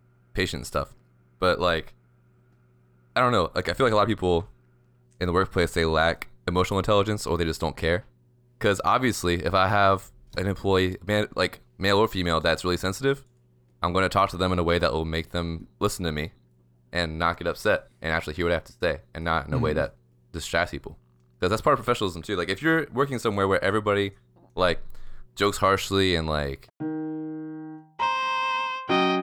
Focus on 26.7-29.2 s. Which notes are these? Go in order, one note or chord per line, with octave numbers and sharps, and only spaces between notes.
D#3
C5 A#5
F#3 C#4 F#4 D#5 G5